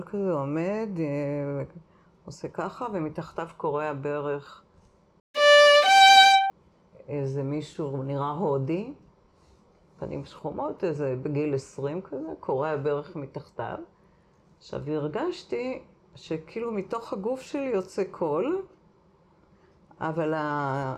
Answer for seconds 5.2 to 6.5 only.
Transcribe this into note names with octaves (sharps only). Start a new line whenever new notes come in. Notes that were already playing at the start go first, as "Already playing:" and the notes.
D5
G5